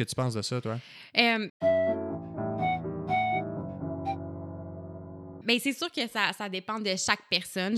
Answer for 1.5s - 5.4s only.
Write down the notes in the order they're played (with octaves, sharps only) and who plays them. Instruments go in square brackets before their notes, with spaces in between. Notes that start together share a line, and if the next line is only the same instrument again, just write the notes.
[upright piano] F#2 [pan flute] E5
[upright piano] F#3 A3 E4
A1
A2 G3 D#4
[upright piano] E2 [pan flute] F#5
[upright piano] D#3 G3
[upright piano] A2 [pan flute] F#5
[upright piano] E3 G3 D#4
F#1
F#2 E3
[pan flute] G5